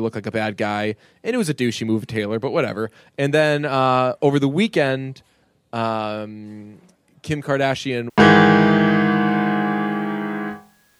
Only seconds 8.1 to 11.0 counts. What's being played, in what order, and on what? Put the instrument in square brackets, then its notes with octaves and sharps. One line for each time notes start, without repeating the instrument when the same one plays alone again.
[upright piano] G#2 D#3 E3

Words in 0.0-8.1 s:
look like a bad guy, and it was a douchey move of Taylor, but whatever. And then uh, over the weekend, um, Kim Kardashian